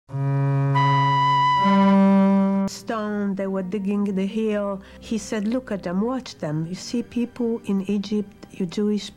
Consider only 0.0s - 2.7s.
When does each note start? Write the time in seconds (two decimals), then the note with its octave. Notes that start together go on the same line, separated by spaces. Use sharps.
0.13 C#3
0.75 B5
1.60 G3